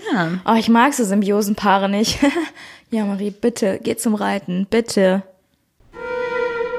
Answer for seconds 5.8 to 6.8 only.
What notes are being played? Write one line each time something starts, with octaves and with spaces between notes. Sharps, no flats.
A#4 B4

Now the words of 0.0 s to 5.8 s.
Ja. Oh, ich mag so Symbiosenpaare nicht. ja, Marie, bitte, geh zum Reiten. Bitte.